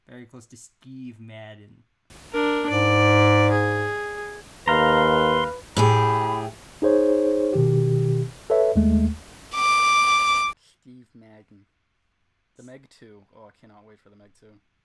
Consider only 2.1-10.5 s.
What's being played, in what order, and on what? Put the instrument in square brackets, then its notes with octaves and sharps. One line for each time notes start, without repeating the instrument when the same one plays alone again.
[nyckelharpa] D4 A#4
[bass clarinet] G#2 [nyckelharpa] D5
[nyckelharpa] G#4
[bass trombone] D#2 [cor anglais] B4 [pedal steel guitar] F5 A#5 [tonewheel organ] C6
[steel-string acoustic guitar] A2 G4 G#4 [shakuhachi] B5
[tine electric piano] D#4 G#4 C5 C#5
B2 D#3 G4
A4 B4 C#5 E5
D#2 G#3 A3
[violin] D6